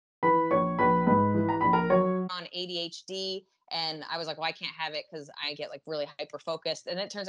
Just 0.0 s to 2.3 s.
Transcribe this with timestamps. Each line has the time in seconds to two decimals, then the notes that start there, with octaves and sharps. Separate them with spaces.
0.23 E3 B4 B5
0.51 A#1 C#5 C#6
0.79 A#1 B4 B5
1.07 G#2 B4 B5
1.34 E3
1.49 A#5
1.61 A#1 B5
1.73 A#4 A#5
1.90 F#3 C#5 C#6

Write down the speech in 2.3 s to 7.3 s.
on adhd and I was like, well, I can't have it because I get like really hyper focused. And it turns